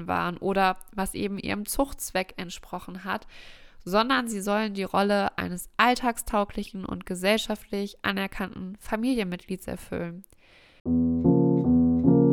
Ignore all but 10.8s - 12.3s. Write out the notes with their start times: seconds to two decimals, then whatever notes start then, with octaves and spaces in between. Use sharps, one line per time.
10.86 E2
11.24 C#3 F3 A#3
11.64 E2
12.04 C#3 F3 A#3